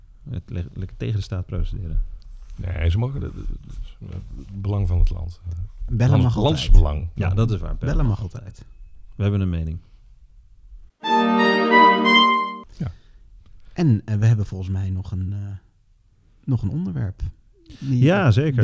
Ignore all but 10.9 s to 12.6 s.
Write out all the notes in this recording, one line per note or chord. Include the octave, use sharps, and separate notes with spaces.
G3 A#3 D#4 A5
A#5
B5
C6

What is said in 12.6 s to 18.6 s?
En uh, we hebben volgens mij nog een, uh, nog een onderwerp. Die ja, zeker.